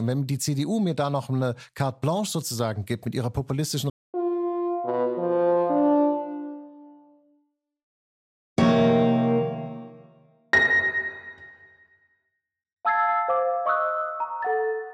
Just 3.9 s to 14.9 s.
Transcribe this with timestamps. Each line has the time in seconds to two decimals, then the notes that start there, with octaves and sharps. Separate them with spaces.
4.15 F4
4.84 B2
5.18 F3
5.70 D4
8.58 C3 D#3 F3 A#3 C#5 E5
10.53 A#6
12.85 F5 A5 E6 G#6 A6 C7
13.28 C5 F5 D6
13.66 D#5 C#6 D#6 E6 F#6
14.20 A#5
14.42 A4 F#5 A6